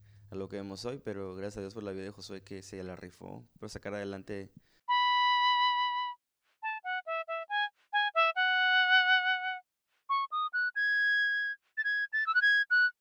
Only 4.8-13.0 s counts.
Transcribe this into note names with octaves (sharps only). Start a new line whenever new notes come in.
B5
A5
F#5
E5
E5
G#5
G#5
E5
F#5
C#6
D#6
F#6
G#6
A6
G#6
A6
E6
F#6
G#6
F#6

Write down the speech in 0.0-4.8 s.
a lo que vemos hoy, pero gracias a Dios por la vida de Josué que se la rifó por sacar adelante